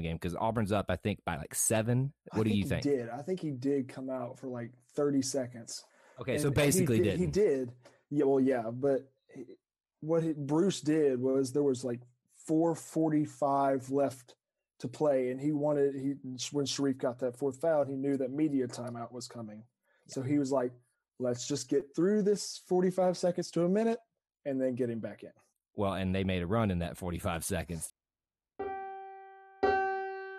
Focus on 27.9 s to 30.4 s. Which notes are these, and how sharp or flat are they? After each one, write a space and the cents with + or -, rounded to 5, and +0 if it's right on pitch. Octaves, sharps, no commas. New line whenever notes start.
G4 -25
G4 -35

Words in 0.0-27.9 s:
game? Because Auburn's up, I think, by like seven. I What do you he think? Did I think he did come out for like thirty seconds? Okay, And so basically, he did He did. Yeah, well, yeah, but he- what he, Bruce did was there was like 4:45 left to play, and he wanted he when Sharife got that fourth foul, he knew that media timeout was coming, so he was like, "Let's just get through this 45 seconds to a minute, and then get him back in." Well, and they made a run in that 45 seconds.